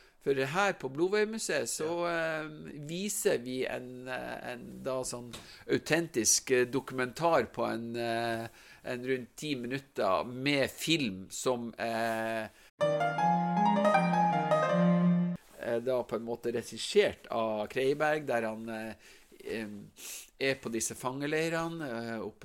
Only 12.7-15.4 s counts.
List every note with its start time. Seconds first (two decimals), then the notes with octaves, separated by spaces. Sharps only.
12.81 D#3 D5
13.00 F5
13.18 F3 G#5
13.57 G#3 G#5
13.65 A#5
13.76 D5
13.85 D#5
13.94 F3 G5
14.13 G#5
14.32 D#3 F5
14.51 D#5
14.63 C5
14.69 F3 D5